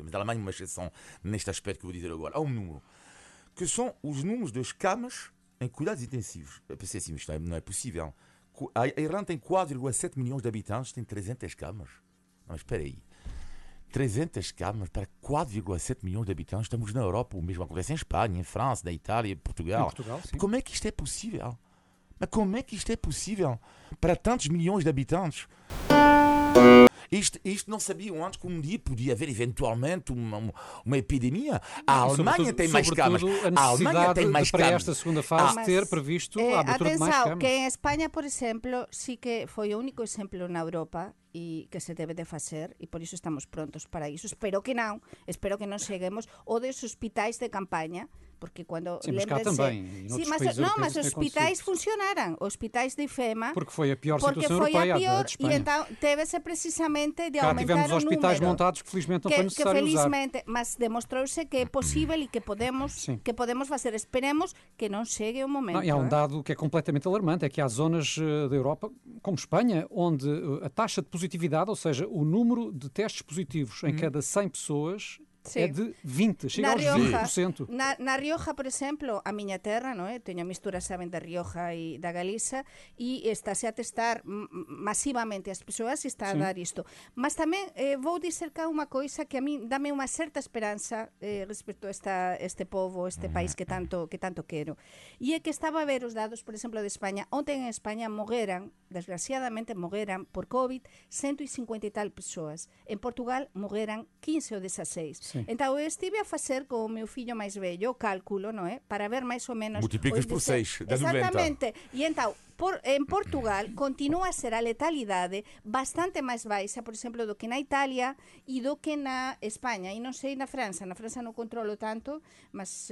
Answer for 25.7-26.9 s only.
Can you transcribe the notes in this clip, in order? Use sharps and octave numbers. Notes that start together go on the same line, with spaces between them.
D4
B2